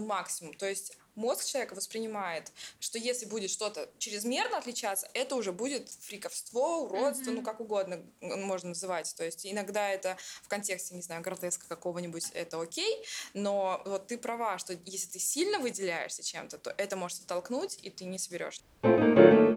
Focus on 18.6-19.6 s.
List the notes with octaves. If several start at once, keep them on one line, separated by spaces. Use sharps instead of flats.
A3 C4 D4 E4 F4
A#3 B3 D#4
D#3 F#3 A3 B3 D4 F4
A3 A#3 D#4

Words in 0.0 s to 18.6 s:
максимум. То есть мозг человека воспринимает, что если будет что-то чрезмерно отличаться, это уже будет фриковство, уродство, Мгм. ну как угодно можно называть. То есть иногда это в контексте, не знаю, гротеска какого-нибудь, это окей, но вот ты права, что если ты сильно выделяешься чем-то, то это может оттолкнуть, и ты не соберешь